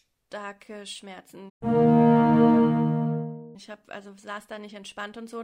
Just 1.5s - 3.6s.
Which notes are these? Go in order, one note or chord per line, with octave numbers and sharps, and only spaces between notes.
D#3 A#3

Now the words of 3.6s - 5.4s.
Ich habe also saß da nicht entspannt und so.